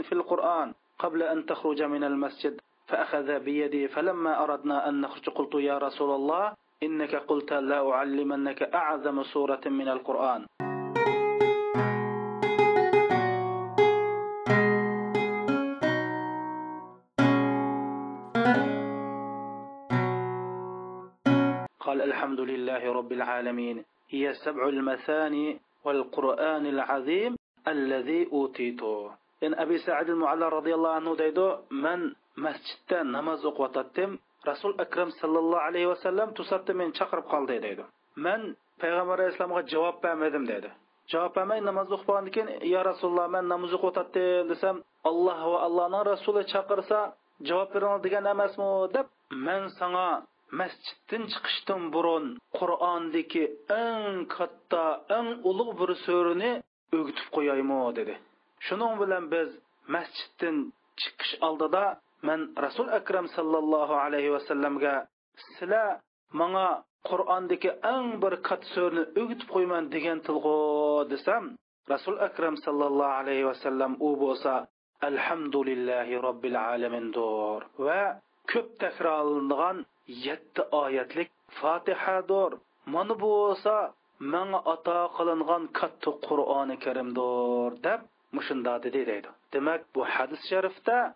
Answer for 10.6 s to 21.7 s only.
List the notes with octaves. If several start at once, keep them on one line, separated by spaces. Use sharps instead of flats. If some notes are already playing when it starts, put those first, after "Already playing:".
Already playing: C#3 G#3 F#4
A#4
G#4
G#4
B2 G#3
G#4
G#4
F#4
G#4
A#2 F#3 F#4
G#4
B2 G#3
G#4
C#4
B2 F#3 D#4
B2 G#3 C#4
A#3
B3
A#2 G#3 C#4
B2 F#3
B2 F#3 C#4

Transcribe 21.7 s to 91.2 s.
قال الحمد لله رب العالمين هي السبع المثاني والقرآن العظيم الذي أوتيته. إن أبي سعد المعلى رضي الله عنه ديدو من مسجد نماز وقتتم رسول أكرم صلى الله عليه وسلم تصدت من شقرب قال ديدو من پیغمبر اسلام کا جواب پا مدم جواب پا میں نماز اخ پاند کن رسول الله من نماز اخ اتت دسم الله و اللہ نا رسول چاکرسا جواب پر رنال دیگا دب من سنگا masjiddan chiqishdan burun qur'ondagi eng katta eng ulug' bir surani o'gitib qo'yaymi dedi. Shuning bilan biz masjiddan chiqish oldida man rasul akram sallallohu alayhi vasallamga sizlar manga qur'ondagi eng bir katta so'rni o'gitib qo'yman degan tilg'o desam rasul akram sallallohu alayhi vasallam u bo'lsa alhamdulillahi robbil alamindur va ko'p takrorlanadigan yetti oyatlik fotihadir mana bu bo'lsa manga ato qilingan katta qur'oni karimdir deb mushunda dedi deydi. Demak bu hadis sharifda